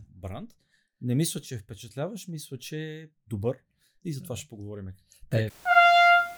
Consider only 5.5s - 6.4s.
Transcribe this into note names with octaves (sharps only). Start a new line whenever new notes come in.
F5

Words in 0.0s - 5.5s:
бранд. Не мисля, че е впечатляваш, мисля, че е добър. И за това ще поговорим. Как